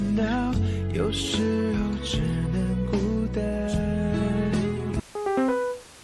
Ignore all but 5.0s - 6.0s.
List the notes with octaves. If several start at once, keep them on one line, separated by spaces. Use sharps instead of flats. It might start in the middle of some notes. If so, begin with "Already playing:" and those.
G#4
G4
C4
B4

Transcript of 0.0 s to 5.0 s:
闹，有时候只能孤单，